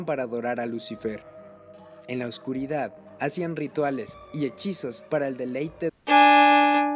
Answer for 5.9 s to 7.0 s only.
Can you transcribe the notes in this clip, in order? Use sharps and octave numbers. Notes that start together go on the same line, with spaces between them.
D4 G#5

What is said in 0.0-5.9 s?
para adorar a Lucifer. En la oscuridad hacían rituales y hechizos para el deleite